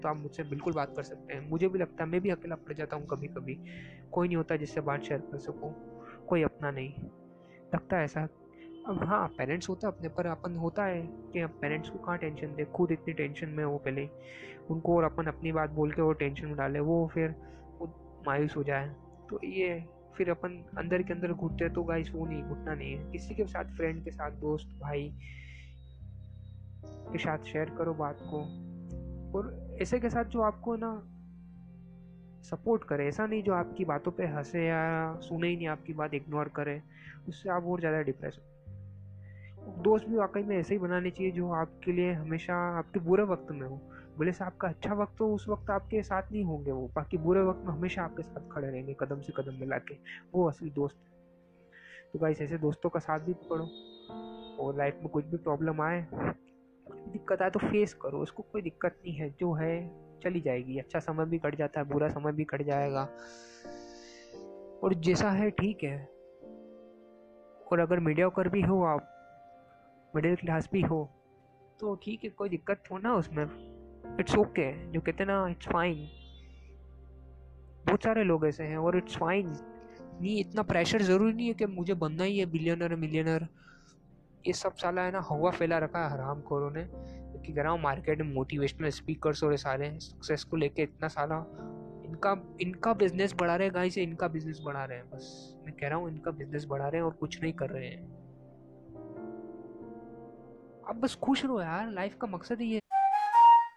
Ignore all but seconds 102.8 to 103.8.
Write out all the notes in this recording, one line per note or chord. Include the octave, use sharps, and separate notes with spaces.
G5
G#5
A#5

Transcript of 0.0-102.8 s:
तो आप मुझसे बिल्कुल बात कर सकते हैं। मुझे भी लगता है, मैं भी अकेला पड़ जाता हूँ कभी कभी कोई नहीं होता जिससे बात शेयर कर सकूँ। कोई अपना नहीं। लगता है ऐसा। अब हाँ पेरेंट्स होता है अपने पर। अपन होता है कि अब पेरेंट्स को कहाँ टेंशन दे? खुद इतनी टेंशन में हो पहले। उनको और अपन अपनी बात बोल के वो टेंशन में डाले। वो फिर खुद मायूस हो जाए। तो ये फिर अपन अंदर के अंदर घुटते तो गाइस वो नहीं, घुटना नहीं है। किसी के साथ फ्रेंड के साथ, दोस्त, भाई के साथ शेयर करो बात को। और ऐसे के साथ जो आपको ना सपोर्ट करे, ऐसा नहीं जो आपकी बातों पे हंसे या सुने ही नहीं, आपकी बात इग्नोर करे, उससे आप और ज़्यादा डिप्रेस हो। दोस्त भी वाकई में ऐसे ही बनाने चाहिए जो आपके लिए हमेशा आपके बुरे वक्त में हो। बोले से आपका अच्छा वक्त हो, उस वक्त आपके साथ नहीं होंगे वो, बाकी बुरे वक्त में हमेशा आपके साथ खड़े रहेंगे, कदम से कदम मिला के वो असली दोस्त तो गाइस ऐसे दोस्तों का साथ भी पकड़ो। और लाइफ में कुछ भी प्रॉब्लम आए दिक्कत आए तो फेस करो, उसको कोई दिक्कत नहीं है, जो है, चली जाएगी। अच्छा समय भी कट जाता है, बुरा समय भी कट जाएगा। और जैसा है, ठीक है। और अगर मीडिया कर भी हो आप मिडिल क्लास भी हो तो ठीक है, कोई दिक्कत हो ना उसमें। It's okay okay. जो कहते ना इट्स फाइन बहुत सारे लोग ऐसे हैं, और इट्स फाइन नहीं, इतना प्रेशर ज़रूरी नहीं है कि मुझे बनना ही है बिलियनर मिलियनर ये सब साला है ना, हवा फैला रखा है हराम खोरों ने क्योंकि हूँ मार्केट में मोटिवेशनल स्पीकर्स और सारे सक्सेस को लेके इतना साला। इनका इनका बिज़नेस बढ़ा रहे हैं से इनका बिज़नेस बढ़ा रहे हैं, बस। मैं कह रहा हूँ, इनका बिज़नेस बढ़ा रहे हैं और कुछ नहीं कर रहे हैं। अब बस खुश रहो यार लाइफ का मकसद ये